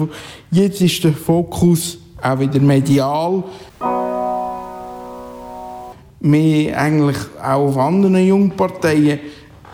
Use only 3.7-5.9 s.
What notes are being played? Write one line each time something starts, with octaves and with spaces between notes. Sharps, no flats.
F#3 B3 D#5